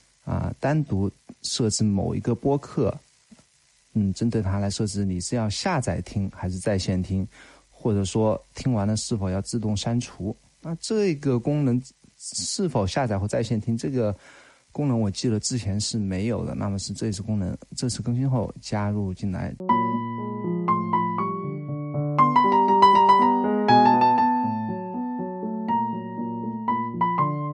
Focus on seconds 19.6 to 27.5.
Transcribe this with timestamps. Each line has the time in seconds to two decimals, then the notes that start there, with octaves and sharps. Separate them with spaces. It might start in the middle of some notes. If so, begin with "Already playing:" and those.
Already playing: F#3
19.69 A#2 B5
19.93 A#2
20.18 G#3
20.44 F3
20.68 A2 C6
20.93 F3 B5
21.18 G3 C#6
21.43 D3
21.68 D3
21.94 D3
22.18 B3 C6
22.36 B5
22.44 G3
22.52 A#5
22.68 G3 A#5
22.82 B5
22.93 G3 A#5
23.09 B5
23.19 B3 A#5
23.44 G#3
23.68 B2 G#5
23.85 A5
23.94 B3
24.01 A5
24.18 B3 A5
24.43 A2
24.68 F#3
24.94 B3
25.19 F#3
25.43 A3
25.68 A#2 A#5
25.93 F#3
26.18 A#2
26.43 A3
26.68 A#2 B5
26.94 F3
27.01 B5
27.18 D3 C6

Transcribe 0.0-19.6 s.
啊单独设置某一个播客，嗯，针对它来设置你是要下载听还是在线听，或者说听完了是否要自动删除。那这个功能是否下载或在线听这个功能，我记得之前是没有的。那么是这次功能这次更新后加入进来。